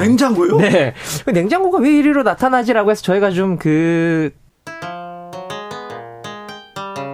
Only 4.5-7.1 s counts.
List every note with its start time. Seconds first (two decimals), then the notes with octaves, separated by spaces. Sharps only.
4.67 E4
4.82 F3
5.33 F#3
5.50 G#3
5.71 B3
5.90 A#2
6.24 G#3
6.49 G5
6.76 G3
6.96 C#3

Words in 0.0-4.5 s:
냉장고요? 네. 냉장고가 왜 1위로 나타나지라고 해서 저희가 좀그